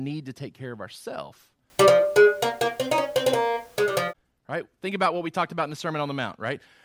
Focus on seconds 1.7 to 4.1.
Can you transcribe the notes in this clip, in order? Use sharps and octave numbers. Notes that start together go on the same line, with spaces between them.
G3
F3
G#3
A#3
A#3
C4
D#4
C#4
C4
C4
A#3
G#3
G3
F3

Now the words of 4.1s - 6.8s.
Right? Think about what we talked about in the Sermon on the Mount, right?